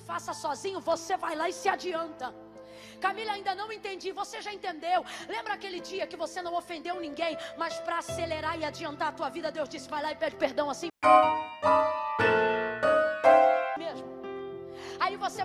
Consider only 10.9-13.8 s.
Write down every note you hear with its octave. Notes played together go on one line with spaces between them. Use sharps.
D#5 F#5 C6 D#6 D7
A#5
D5 D#5 A5 B5 D6
A#1 A4 A#4 F#6 A6 E7
C#5 D#5 F#6
C5 C#5 E5 F5 G5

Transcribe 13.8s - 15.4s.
mesmo. Aí você